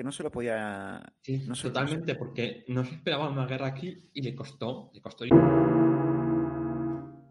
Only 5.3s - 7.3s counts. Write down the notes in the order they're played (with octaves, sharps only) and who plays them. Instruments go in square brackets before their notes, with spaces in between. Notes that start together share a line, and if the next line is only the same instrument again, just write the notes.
[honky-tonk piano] D#2 C#3 E3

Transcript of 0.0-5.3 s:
no se lo podía. Sí, totalmente, porque no se esperaba una guerra aquí y le costó, le costó el